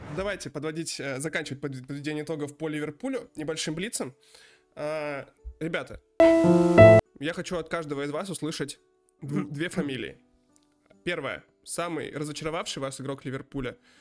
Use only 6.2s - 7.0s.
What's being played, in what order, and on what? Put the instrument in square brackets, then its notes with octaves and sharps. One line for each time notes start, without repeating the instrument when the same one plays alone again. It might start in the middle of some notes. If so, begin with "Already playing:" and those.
Already playing: [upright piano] E4 [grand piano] E5
[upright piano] F3
[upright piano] A2 [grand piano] E5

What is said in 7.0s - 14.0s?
я хочу от каждого из вас услышать дв- две фамилии. Первая. Самый разочаровавший вас игрок Ливерпуля,